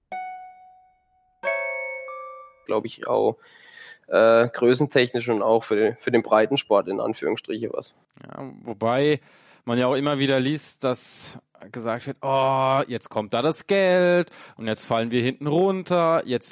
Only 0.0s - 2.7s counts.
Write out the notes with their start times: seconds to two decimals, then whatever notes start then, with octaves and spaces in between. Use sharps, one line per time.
0.12 F#5
1.43 C5 C#5 E5 A#5 C#7
2.08 D6